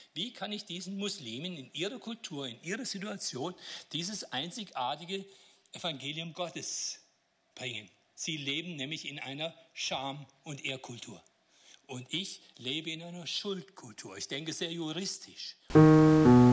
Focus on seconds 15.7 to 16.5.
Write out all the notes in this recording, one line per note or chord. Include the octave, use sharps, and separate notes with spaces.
D#3
B2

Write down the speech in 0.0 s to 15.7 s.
wie kann ich diesen Muslimen in ihrer Kultur, in ihrer Situation dieses einzigartige Evangelium Gottes bringen. Sie leben nämlich in einer Scham- und Ehrkultur. Und ich lebe in einer Schuldkultur. Ich denke sehr juristisch.